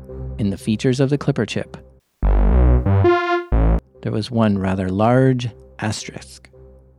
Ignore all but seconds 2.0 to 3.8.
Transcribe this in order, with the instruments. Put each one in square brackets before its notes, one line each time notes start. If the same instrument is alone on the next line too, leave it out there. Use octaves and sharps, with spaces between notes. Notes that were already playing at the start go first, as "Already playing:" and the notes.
[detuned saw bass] G1
B1
G2
F4
A1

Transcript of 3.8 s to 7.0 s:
there was one rather large asterisk.